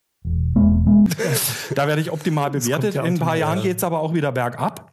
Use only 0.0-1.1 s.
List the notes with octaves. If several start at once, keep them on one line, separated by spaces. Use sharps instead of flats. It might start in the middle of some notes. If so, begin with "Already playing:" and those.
E1
E1 G#3 B3
G#3 B3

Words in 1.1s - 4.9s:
da werde ich optimal bewertet. ja In ein paar Jahren geht's aber auch wieder bergab.